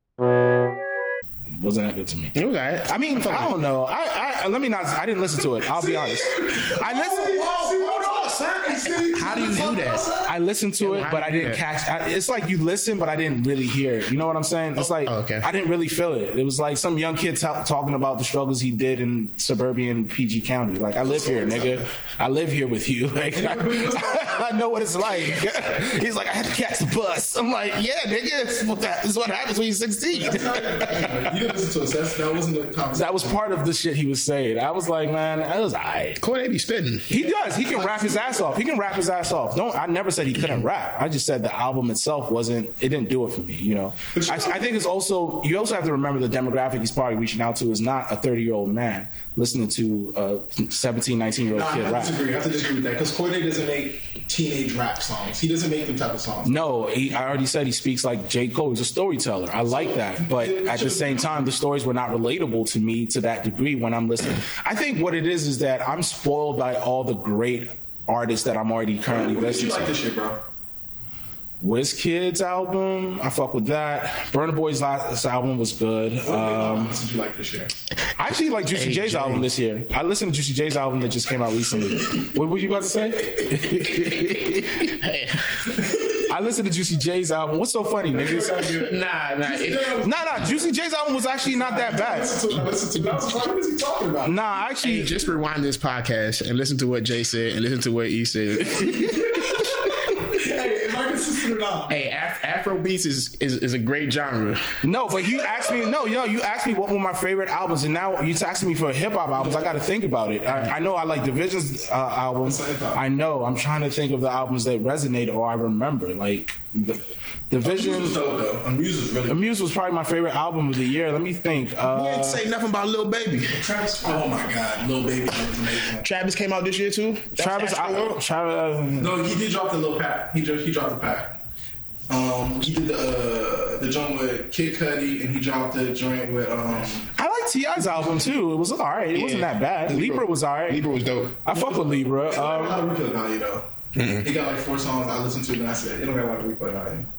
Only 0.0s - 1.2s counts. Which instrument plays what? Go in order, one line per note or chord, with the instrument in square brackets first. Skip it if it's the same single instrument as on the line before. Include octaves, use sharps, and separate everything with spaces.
[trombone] B2 [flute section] C#5
[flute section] G4
G4
C#5
B4